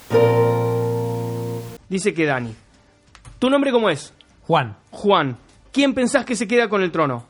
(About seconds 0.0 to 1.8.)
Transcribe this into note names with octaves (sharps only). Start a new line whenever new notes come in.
A#2 F3 C4 A4 A#4